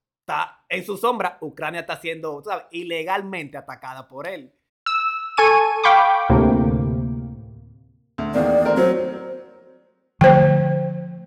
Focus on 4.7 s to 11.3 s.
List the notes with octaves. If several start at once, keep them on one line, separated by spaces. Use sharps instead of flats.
E6
A4 G#5 C#6 D#7
F5 G5 B5 C#6 D6
D2 A2 C3 A#3
D2
E2 D#3 A#3 D5
A3 C4 A#4
F#3 C5
D3 F3 A3 C5 G5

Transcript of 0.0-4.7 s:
está, en su sombra, Ucrania está siendo, sabes, ilegalmente atacada por él.